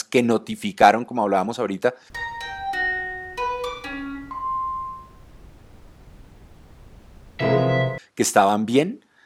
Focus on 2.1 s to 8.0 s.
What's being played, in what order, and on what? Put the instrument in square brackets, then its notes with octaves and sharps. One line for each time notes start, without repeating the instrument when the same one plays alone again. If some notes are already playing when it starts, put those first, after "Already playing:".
[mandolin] A#5
G5
F#4
B4
D6
C#4
[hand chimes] C6
[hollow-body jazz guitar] C3 A#4 C6 [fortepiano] E3 G#3 A#5 [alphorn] F3 [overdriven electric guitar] E5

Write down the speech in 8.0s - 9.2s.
que estaban bien